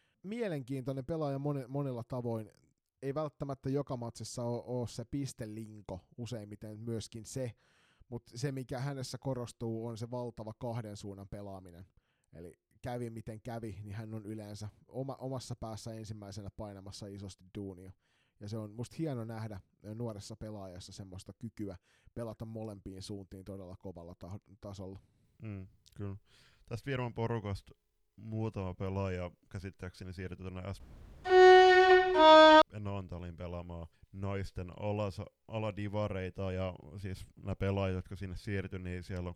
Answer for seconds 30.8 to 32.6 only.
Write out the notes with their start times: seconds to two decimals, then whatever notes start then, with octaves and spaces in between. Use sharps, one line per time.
31.29 F#4
32.18 D#4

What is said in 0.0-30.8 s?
Mielenkiintoinen pelaaja monella tavoin. Ei välttämättä joka matsissa ole, ole se pistelinko useimmiten myöskin se, mutta se mikä hänessä korostuu on se valtava kahden suunnan pelaaminen. Eli kävi miten kävi, niin hän on yleensä oma, omassa päässä ensimmäisenä painamassa isosti duunia. Ja se on musta hieno nähdä nuoressa pelaajassa semmoista kykyä pelata molempiin suuntiin todella kovalla ta- tasolla. Mm, kyllä. Tästä Virman porukasta muutama pelaaja käsittääkseni siirtyi tuonne